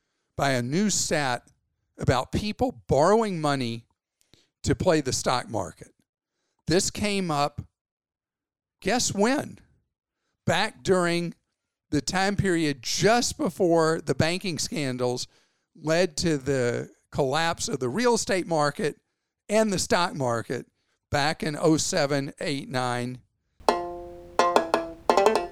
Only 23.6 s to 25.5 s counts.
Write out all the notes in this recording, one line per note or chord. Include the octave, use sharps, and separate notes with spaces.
F3
F3
E3
E3
F3
G3
A3
F3